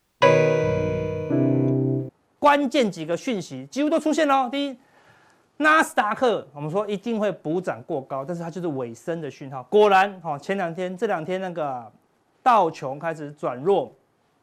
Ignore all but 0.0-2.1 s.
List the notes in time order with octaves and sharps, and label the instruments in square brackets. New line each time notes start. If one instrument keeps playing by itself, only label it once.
[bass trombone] B2 [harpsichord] D#3 B4 [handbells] C#5 B5
[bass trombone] B1 [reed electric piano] G2
[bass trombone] C3 [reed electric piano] D4 E4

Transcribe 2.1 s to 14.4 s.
关键几个讯息几乎都出现了。第一，纳斯达克我们说一定会补涨过高，但是它就是尾声的讯号。果然，哈，前两天这两天那个道琼开始转弱，